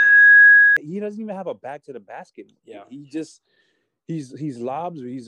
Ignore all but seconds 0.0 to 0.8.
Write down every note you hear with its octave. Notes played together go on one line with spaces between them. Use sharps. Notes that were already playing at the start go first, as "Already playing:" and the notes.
Already playing: G#6